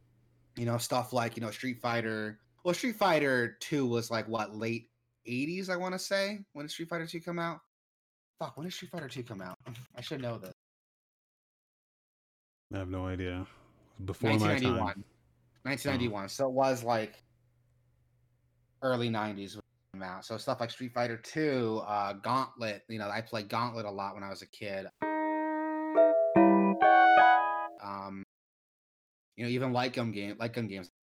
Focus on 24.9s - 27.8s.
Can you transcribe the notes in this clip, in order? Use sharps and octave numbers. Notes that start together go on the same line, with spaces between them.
D#4 G#4
G#4 B4 E5
G3 E4 B4 C#5 F5
G#4 C#5 D#5 F#5 G5
D5 D#5 F5 G#5 B5